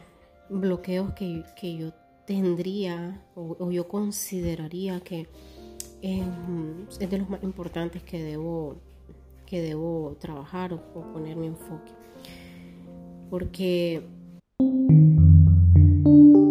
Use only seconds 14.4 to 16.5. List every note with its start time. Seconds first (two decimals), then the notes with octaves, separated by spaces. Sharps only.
14.60 C4
14.89 D#3
15.18 F2
15.47 F2
15.76 D3
16.06 D4
16.35 G4